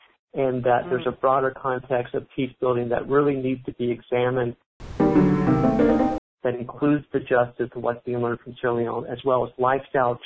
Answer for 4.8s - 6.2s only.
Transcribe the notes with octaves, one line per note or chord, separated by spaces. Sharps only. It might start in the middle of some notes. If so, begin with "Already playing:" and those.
D#3 G3
D3 F#3
C3 D#3
A3 C4
A#3 D4
C4 D#4
C4 D#4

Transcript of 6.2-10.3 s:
that includes the justice of what's being learned from Sierra Leone, as well as lifestyle